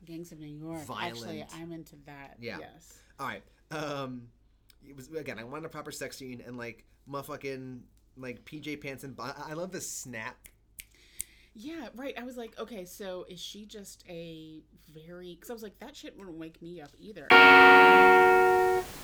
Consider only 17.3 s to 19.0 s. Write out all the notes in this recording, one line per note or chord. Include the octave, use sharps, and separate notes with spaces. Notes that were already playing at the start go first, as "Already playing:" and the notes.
F#4 A#4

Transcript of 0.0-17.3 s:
Gangs of New York. Violent. Actually, I'm into that. Yeah. Yes. All right. Um it was again, I wanted a proper sex scene and like motherfucking like PJ pants and I I love the snap. Yeah, right. I was like, okay, so is she just a very? Because I was like, that shit wouldn't wake me up either.